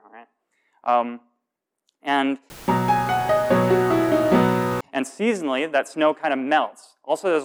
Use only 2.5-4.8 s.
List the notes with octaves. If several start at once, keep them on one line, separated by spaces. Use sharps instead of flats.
B2 F#3 A#5
G#5
F#5
D#5
B2 F#3 C#5
F#4
E4
D#4
B2 F#3 B3